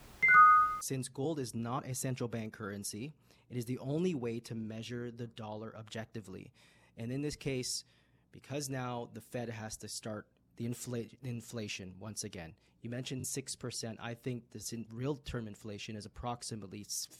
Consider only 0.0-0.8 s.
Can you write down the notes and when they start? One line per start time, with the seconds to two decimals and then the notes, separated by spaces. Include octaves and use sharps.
0.23 C7
0.28 F#6
0.34 D#6